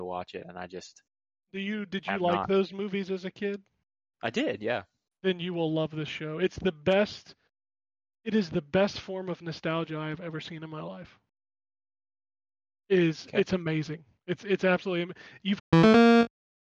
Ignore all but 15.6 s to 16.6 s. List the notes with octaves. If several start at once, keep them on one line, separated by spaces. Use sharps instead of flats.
E3
A3
A#3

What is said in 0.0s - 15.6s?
to watch it, and I just Do you did you like not. those movies as a kid? I did, yeah. then you will love this show. It's the best. It is the best form of nostalgia I have ever seen in my life. It is Okay. it's amazing. It's it's absolutely. You've